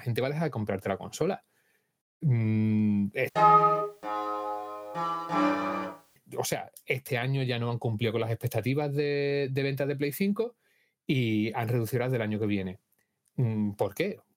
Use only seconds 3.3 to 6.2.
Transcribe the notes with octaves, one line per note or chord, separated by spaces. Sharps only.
D#3 G#4 D#5
G#2
E3
F#2 A2 E3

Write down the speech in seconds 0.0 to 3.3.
gente va a dejar de comprarte la consola. Mm,